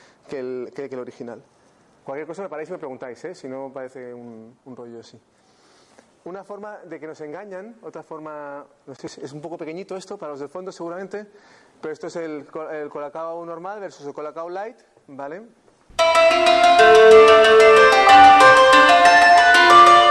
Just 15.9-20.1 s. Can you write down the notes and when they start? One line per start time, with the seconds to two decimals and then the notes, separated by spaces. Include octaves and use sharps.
15.99 E4
16.15 E4
16.31 F4
16.46 F4
16.64 F4
16.79 A3
16.95 A3
17.11 D4
17.28 A3
17.44 A3
17.60 D4
17.76 C5
17.92 G4
18.09 D4
18.24 D4
18.40 C5
18.57 C5
18.73 D4
18.89 F4
19.05 A5
19.22 A5
19.38 B4
19.54 F4
19.70 D5
19.86 D5